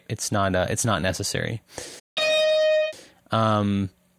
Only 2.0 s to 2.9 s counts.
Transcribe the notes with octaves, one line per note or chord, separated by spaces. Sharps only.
D#5